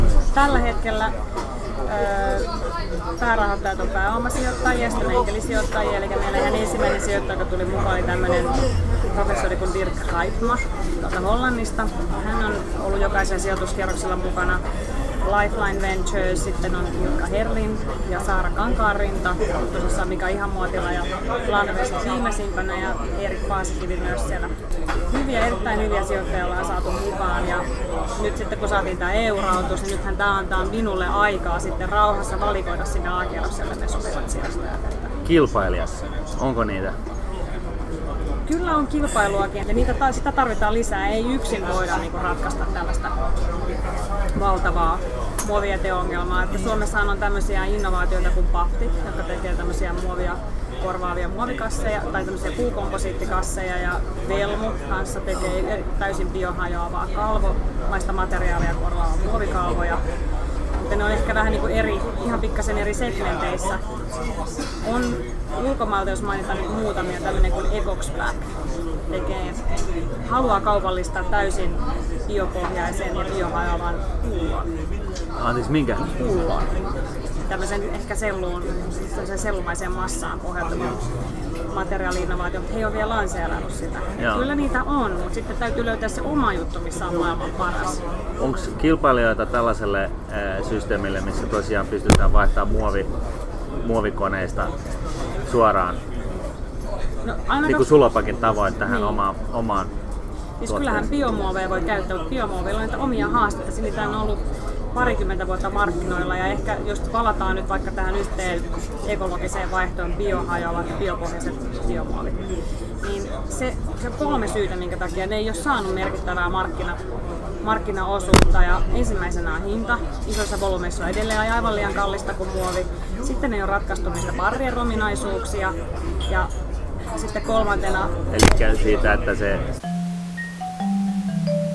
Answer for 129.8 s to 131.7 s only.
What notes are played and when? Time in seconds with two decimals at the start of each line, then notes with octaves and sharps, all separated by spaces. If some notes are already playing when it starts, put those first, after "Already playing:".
129.84 F3
130.37 A#6
130.61 F#5
130.80 G3
131.08 F#3
131.29 E3
131.47 D5